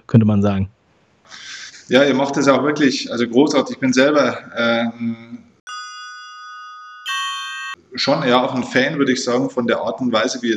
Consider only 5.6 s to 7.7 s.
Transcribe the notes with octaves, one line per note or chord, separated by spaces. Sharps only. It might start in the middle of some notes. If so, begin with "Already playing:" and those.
D#6 F#6
C#6 G6 A#6 E7 F#7 G7